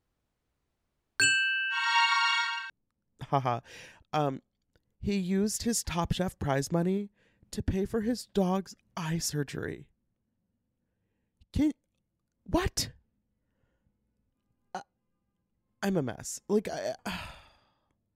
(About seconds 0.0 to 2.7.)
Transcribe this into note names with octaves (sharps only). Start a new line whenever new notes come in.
G6 E7 F#7
A#5 C#6 F6